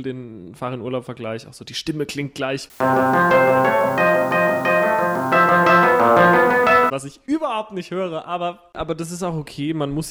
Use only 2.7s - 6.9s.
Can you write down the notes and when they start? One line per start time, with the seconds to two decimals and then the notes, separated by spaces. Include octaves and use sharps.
2.80 C3
2.96 C3
3.13 F3
3.31 C3 C5
3.47 C3
3.64 A3 C#5
3.81 C3
3.98 F3 D#5
4.15 C3
4.31 F3 D#5
4.49 C3
4.65 F3 D#5
4.83 A3
4.99 F3
5.15 C3
5.32 F3 E5
5.49 F3
5.66 F3 E5
5.83 B3
6.00 A#2
6.17 F3
6.33 B3
6.50 B3
6.67 B3 E5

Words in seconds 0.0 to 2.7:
den Fahr in Urlaub-Vergleich. Auch so, die Stimme klingt gleich,